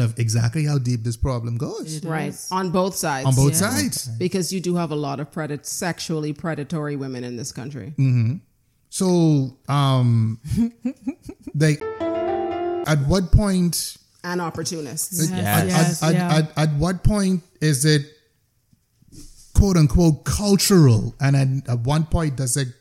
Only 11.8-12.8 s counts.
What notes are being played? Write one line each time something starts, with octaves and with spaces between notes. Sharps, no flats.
A4
E4
F4
G4
F4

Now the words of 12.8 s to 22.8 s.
at what point? and opportunists. Yes, At, yes, at, yeah. at, at what point is it quote unquote cultural, and at, at one point does it